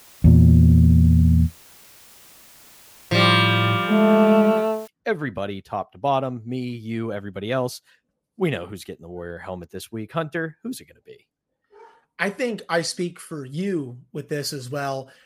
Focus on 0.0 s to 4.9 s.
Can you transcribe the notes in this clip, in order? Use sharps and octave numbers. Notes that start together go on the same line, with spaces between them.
E2 A#2
A2 F3 G3
G#3 A3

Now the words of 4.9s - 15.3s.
everybody, top to bottom, me, you, everybody else, we know who's getting the Warrior helmet this week. Hunter, who's it going to be? I think I speak for you with this as well.